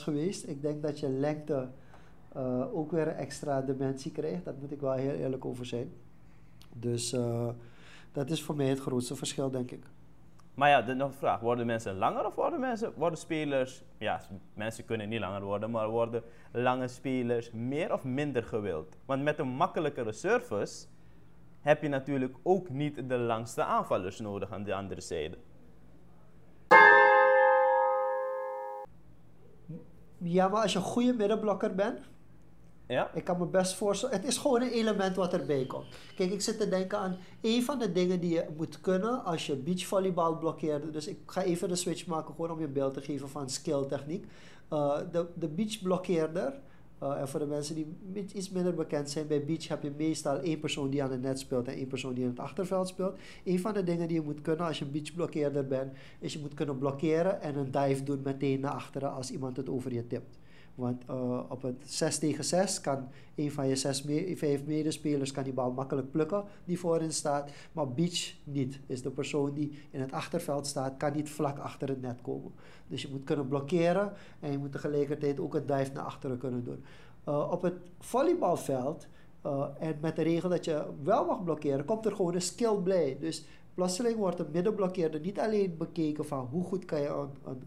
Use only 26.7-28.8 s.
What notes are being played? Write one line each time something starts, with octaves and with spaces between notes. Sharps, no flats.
G#4 C5 A5 A#5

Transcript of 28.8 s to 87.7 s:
Ja, maar als je een goede middenblokker bent, Ja? Ik kan me best voorstellen. Het is gewoon een element wat erbij komt. Kijk, ik zit te denken aan een van de dingen die je moet kunnen als je beachvolleybal blokkeert. Dus ik ga even de switch maken, gewoon om je beeld te geven van skill techniek. Eh, de, de beachblokkeerder. eh, en voor de mensen die iets minder bekend zijn, bij beach heb je meestal één persoon die aan het net speelt en één persoon die in het achterveld speelt. Een van de dingen die je moet kunnen als je beachblokkeerder bent, is je moet kunnen blokkeren en een dive doen meteen naar achteren als iemand het over je tipt. Want uh, op het 6 tegen 6 kan een van je zes me vijf medespelers kan die bal makkelijk plukken die voorin staat. Maar beach niet. Is de persoon die in het achterveld staat, kan niet vlak achter het net komen. Dus je moet kunnen blokkeren en je moet tegelijkertijd ook een dive naar achteren kunnen doen. Uh, op het volleybalveld uh, en met de regel dat je wel mag blokkeren, komt er gewoon een skill blij. Dus plotseling wordt de middenblokkeerder niet alleen bekeken van hoe goed kan je een, een,